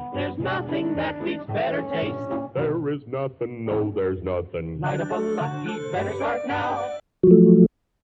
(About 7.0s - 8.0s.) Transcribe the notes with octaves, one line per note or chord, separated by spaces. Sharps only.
F3 F#3 A3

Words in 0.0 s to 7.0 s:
There's nothing that beats better taste. There is nothing, no, there's nothing. Light up a lucky, better start now.